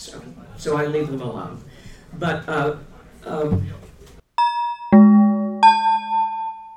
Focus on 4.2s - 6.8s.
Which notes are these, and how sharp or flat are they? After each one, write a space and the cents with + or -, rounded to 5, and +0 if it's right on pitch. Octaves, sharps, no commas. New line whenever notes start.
A#5 +35
G#3 +10
A5 +25